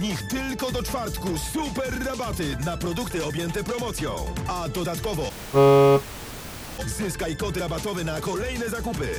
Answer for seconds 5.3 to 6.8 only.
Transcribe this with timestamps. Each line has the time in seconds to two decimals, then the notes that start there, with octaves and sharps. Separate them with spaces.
5.55 C#3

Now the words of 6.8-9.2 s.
zyskaj kod rabatowy na kolejne zakupy.